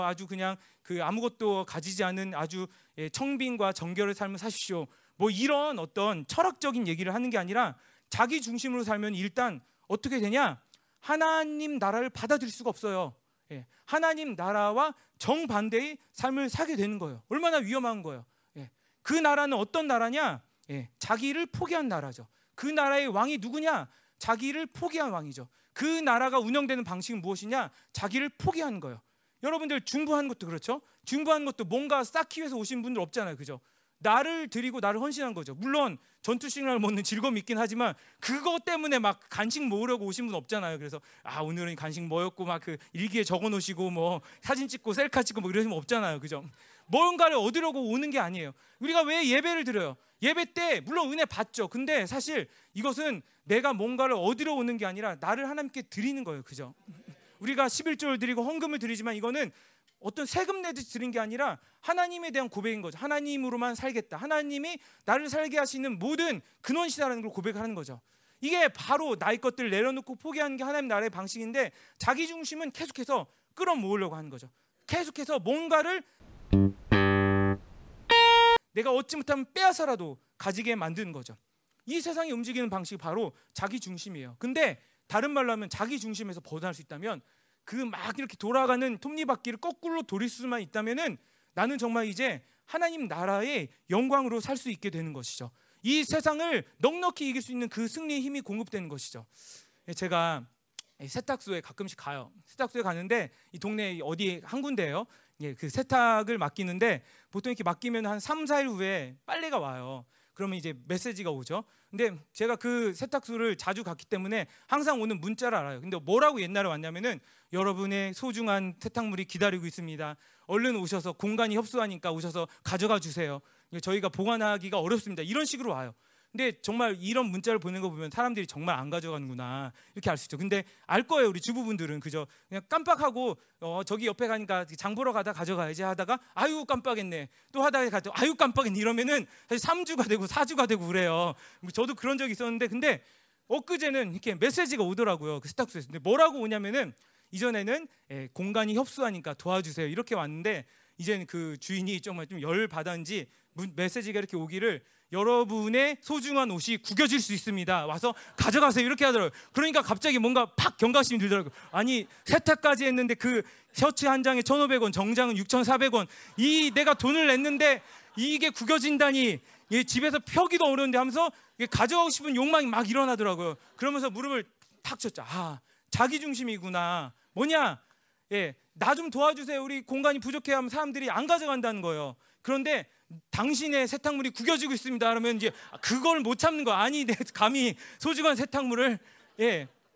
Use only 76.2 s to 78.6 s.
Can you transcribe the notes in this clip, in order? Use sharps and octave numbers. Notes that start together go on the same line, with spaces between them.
G2
G2
A#4